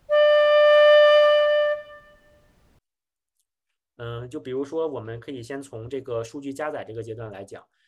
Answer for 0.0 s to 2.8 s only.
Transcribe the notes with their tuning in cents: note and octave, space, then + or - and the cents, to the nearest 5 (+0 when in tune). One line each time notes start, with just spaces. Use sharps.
D5 +20